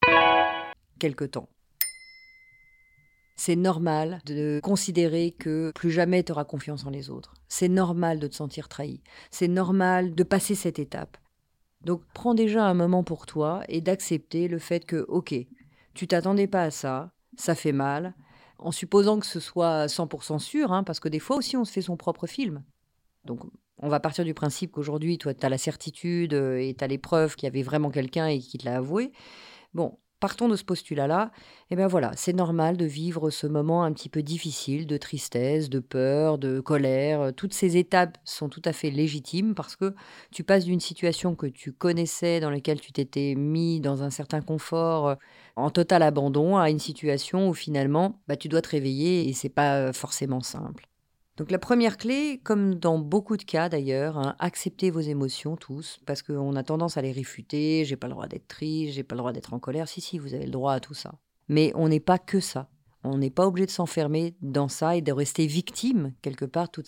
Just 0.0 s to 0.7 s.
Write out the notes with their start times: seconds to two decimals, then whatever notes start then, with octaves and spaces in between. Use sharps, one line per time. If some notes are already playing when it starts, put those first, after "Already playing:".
0.03 B4
0.08 E4
0.12 C#5
0.17 G#5
0.21 F#5